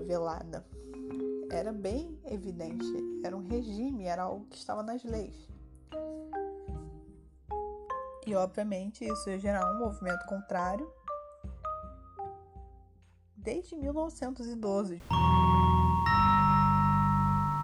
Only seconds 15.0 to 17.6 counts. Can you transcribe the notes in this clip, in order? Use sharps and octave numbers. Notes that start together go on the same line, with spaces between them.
E2 B2 F#3 A#5 C#6
G1 A#5 E6 A#6